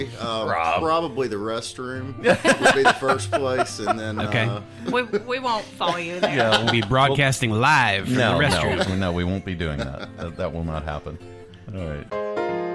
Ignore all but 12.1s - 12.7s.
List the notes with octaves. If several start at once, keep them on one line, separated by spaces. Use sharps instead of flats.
G#3 G#4 C5
F4 A#4
F3